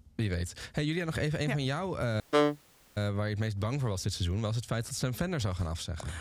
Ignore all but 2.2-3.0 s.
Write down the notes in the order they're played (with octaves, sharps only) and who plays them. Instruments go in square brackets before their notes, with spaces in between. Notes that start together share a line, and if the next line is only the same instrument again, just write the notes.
[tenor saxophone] D3